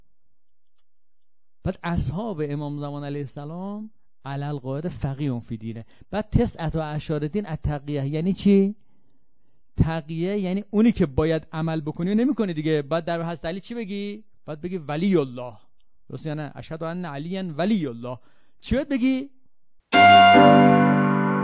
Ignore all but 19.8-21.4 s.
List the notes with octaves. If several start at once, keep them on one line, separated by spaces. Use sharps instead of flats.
G2 F5
D3 G3 B3 D4